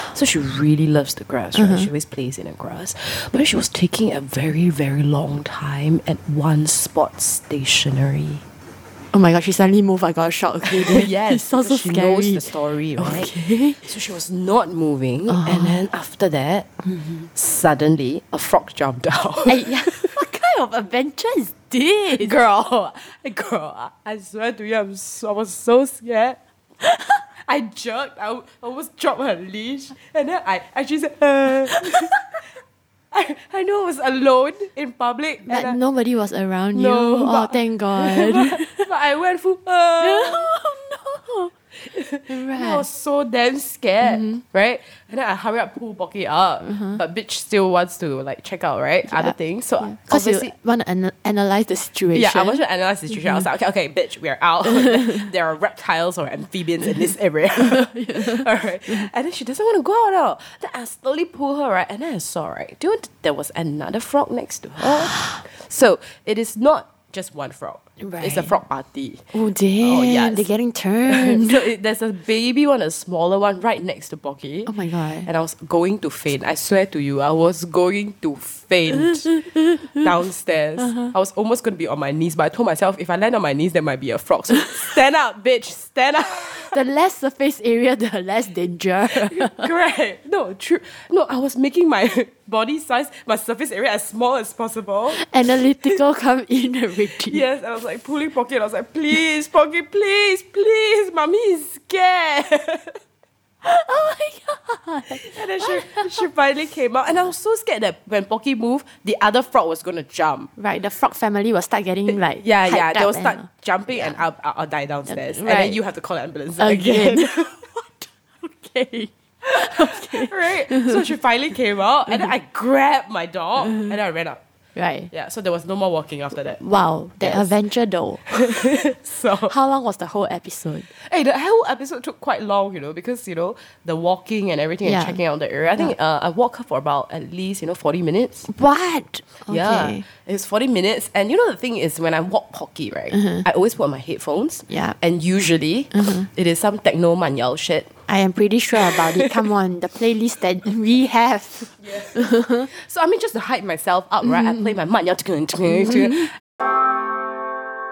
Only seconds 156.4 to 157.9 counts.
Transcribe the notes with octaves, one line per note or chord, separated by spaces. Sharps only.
A3 C4 G4